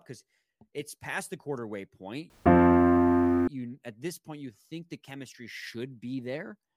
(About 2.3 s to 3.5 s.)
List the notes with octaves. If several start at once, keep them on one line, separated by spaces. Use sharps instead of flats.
F2 F3 C4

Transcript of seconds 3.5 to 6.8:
You at this point, you think the chemistry should be there.